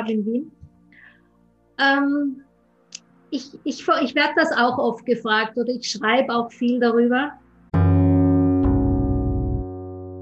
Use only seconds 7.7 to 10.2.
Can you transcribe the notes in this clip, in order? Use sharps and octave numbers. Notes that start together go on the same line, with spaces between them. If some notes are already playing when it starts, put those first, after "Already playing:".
F#2 E3
F1 B1 G#2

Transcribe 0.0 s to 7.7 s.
habe in Wien. Ähm, ich, ich, ich werde das auch oft gefragt oder ich schreibe auch viel darüber.